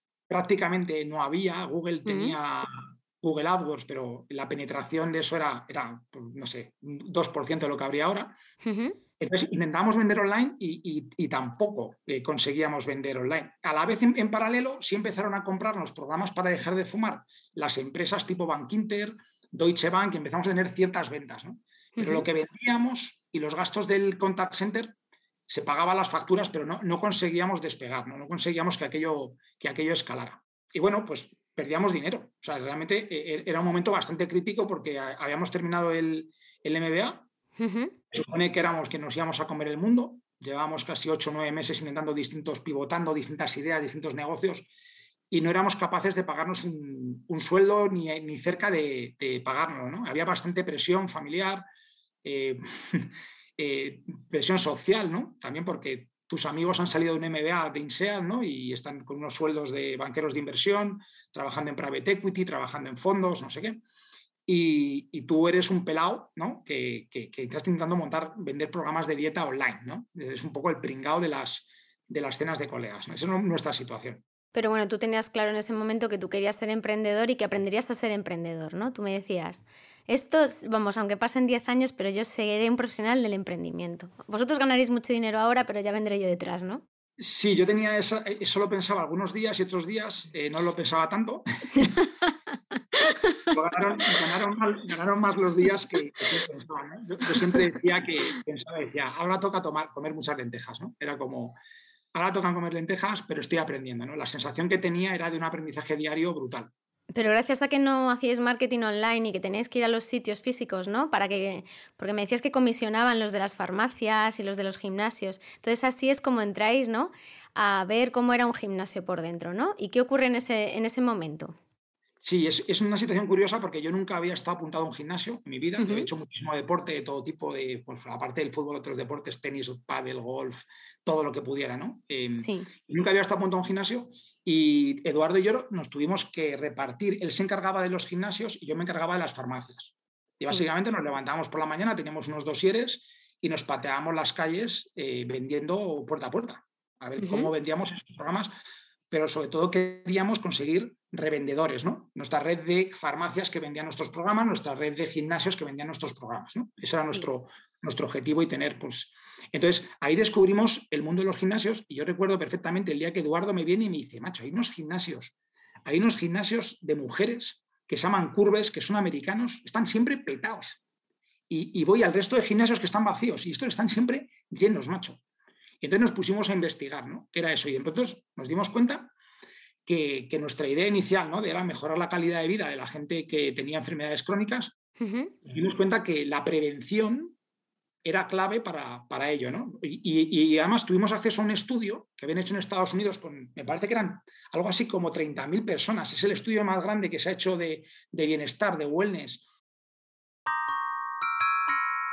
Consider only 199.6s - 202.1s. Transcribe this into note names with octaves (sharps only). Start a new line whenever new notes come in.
A#5 C6 D6 D#6 G6 A#6
C#6
E6 F6 D7
C#6 E6 G#6 D7 D#7
B5 C6 E6 F6 A#6 C#7